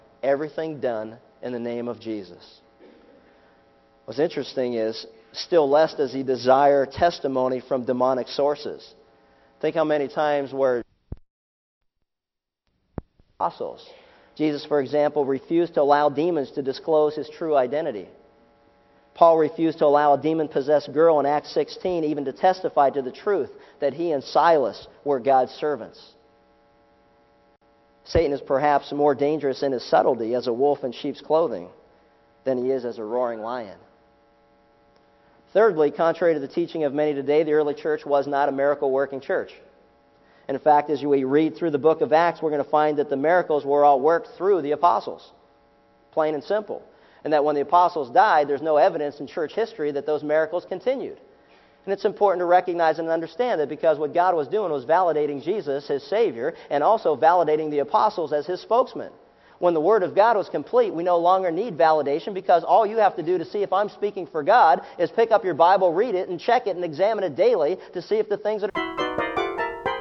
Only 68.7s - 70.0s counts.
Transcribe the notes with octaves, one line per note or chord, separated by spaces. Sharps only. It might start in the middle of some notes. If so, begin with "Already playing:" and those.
E4 F#4 E5 B5 C6
D#4 F#4 B4 D5 C6 E6
E4 A#4 C5 D5 D#5 F5
F4 G4 A4 E5 F#5 D6
A#4 E5 A5 A#5
G#4 A#4 C5 G5 B5 C6